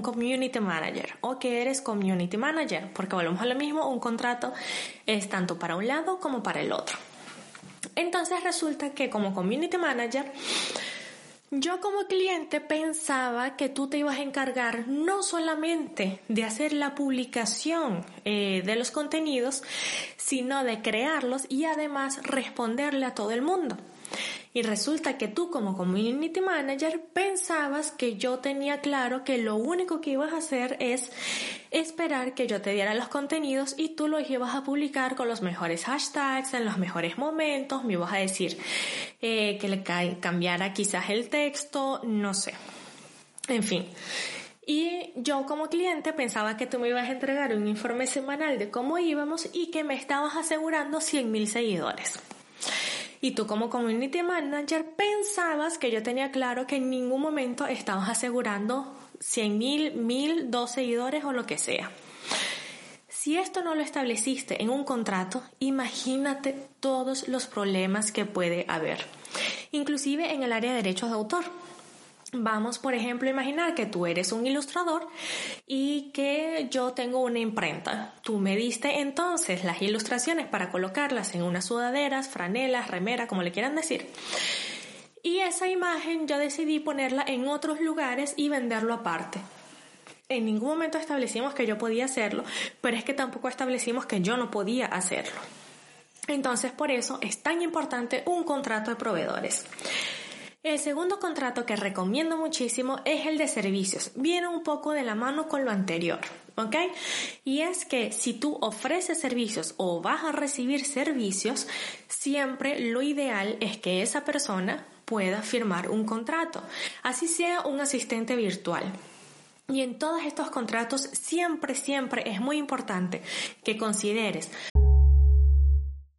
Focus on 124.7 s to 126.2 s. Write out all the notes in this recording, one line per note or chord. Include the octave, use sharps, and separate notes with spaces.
C#2